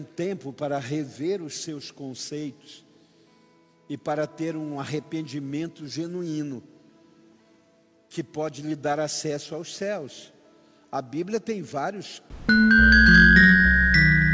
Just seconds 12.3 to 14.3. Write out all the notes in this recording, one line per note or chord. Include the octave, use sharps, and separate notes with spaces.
A3 F#6
G6
B1
G#6
F3 G6
G#6
F#3 A#6
C2
D#3 B6